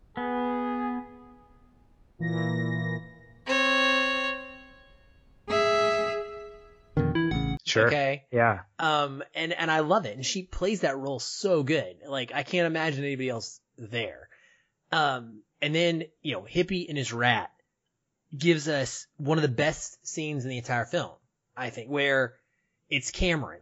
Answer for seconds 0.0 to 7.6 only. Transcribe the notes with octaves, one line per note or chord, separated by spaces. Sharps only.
B3 G#4
A#2 E3 A#6
C4 C#5
G#4 E5
F2 B2 D3 D#3
E3 E4
A1 C#3 F#5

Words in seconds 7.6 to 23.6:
Sure. Okay. Yeah. Um, and, and I love it. And she plays that role so good. Like, I can't imagine anybody else there. Um, and then, you know, Hippie and his rat gives us one of the best scenes in the entire film, I think, where it's Cameron.